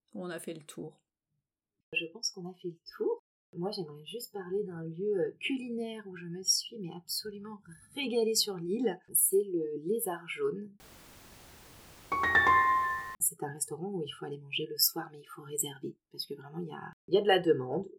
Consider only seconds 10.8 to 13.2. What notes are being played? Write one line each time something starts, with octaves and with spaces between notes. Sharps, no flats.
C#6
A#6
A6
C6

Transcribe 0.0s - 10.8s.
On a fait le tour? Je pense qu'on a fait le tour. Moi, j'aimerais juste parler d'un lieu euh, culinaire où je me suis mais absolument régalée sur l'île. C'est le Lézard Jaune.